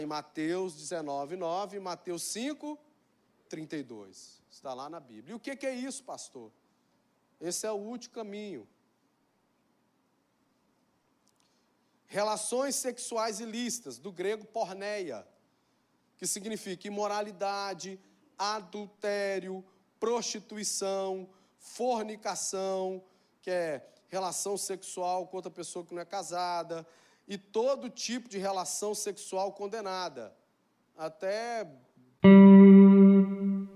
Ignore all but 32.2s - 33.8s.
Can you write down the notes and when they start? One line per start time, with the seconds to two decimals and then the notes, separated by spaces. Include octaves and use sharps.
32.24 G3